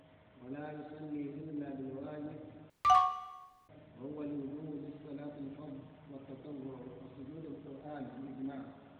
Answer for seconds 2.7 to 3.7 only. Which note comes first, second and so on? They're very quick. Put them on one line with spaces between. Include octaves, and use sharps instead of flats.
D6 F#5 C#6